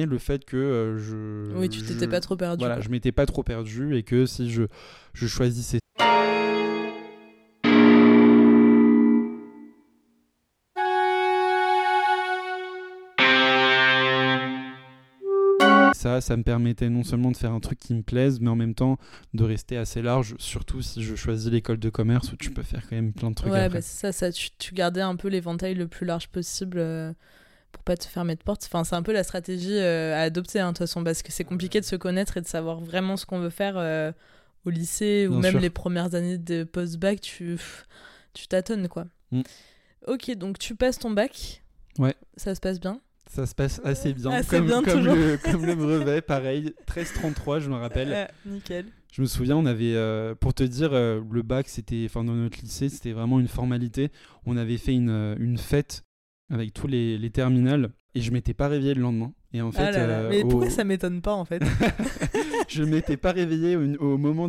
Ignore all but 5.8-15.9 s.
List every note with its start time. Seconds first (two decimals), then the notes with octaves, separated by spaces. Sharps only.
5.99 E3 A3 A#3 G#4 D5 F5 A#5
7.64 A#3 D4 E4 G#4 A#4
10.77 F#4 G#5
13.20 C3 C4
15.21 G4
15.60 G#3 C#4 B4 F#5 G5